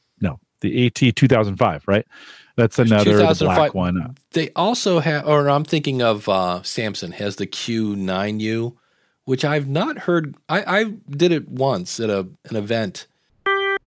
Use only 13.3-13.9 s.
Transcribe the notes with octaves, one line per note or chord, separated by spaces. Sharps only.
G4